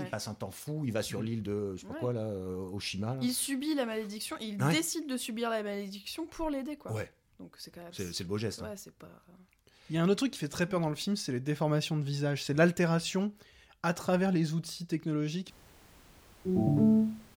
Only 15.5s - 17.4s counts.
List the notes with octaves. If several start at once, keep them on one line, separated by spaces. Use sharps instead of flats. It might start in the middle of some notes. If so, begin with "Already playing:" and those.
F#3
A2
D3
A3